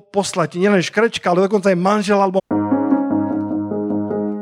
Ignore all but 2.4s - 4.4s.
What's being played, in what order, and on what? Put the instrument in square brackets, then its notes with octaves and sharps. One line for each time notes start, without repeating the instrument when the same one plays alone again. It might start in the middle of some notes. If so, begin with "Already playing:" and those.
[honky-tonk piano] G#2
C#4
C#4
G#2
G#2
G#2
G#3
G#2
G#3